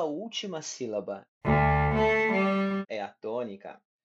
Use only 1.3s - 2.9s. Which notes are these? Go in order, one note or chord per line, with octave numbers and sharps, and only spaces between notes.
D2
A3
G3